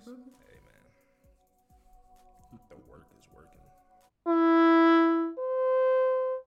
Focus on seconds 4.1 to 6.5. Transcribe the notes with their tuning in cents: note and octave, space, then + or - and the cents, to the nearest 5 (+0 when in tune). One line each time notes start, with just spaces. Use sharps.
E4 +5
C5 -20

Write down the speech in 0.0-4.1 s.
brother? Hey, man, the work is working.